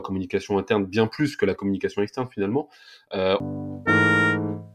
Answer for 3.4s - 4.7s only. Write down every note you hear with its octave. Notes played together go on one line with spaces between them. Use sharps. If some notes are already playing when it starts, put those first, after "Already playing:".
Already playing: G2 D3 G3 B3
G#2 E3 A3 A#4